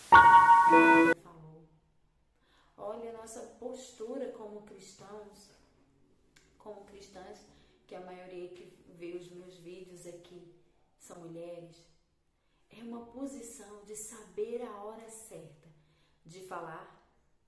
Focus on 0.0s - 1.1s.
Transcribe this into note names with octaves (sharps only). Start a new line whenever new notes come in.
A#5 C#6 F#6
E4 B4